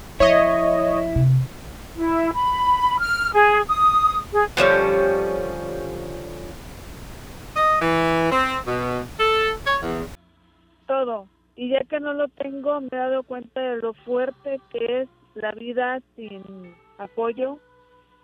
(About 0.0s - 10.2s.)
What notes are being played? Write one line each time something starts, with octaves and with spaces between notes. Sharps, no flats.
F3 E4 C#5 D#5
C3
E4
B5
F6
G#4
D#6
G#4
D3 F3 G3 C#4
D#5
E3
C4
B2
A4
C#5
E2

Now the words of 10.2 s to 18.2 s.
Todo. Y ya que no lo tengo, me he dado cuenta de lo fuerte que es la vida sin apoyo,